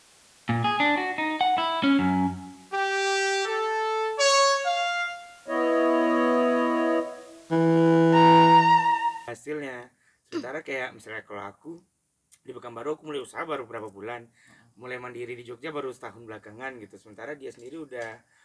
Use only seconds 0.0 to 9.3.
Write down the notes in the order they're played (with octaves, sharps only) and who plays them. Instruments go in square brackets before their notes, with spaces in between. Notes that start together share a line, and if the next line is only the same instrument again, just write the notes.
[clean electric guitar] A#2
G#4
D4
F#4
D#4
F#5
E4
C#4
F#2
[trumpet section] G4
A4
C#5
F5
[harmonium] B3 E4 C#5 D#5
[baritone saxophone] E3
[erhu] A#5